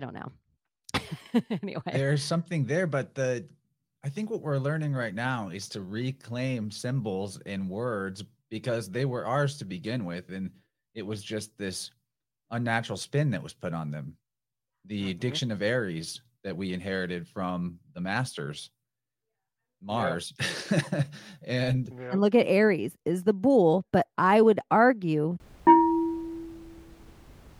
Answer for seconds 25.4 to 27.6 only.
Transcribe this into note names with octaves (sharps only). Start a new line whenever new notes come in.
E4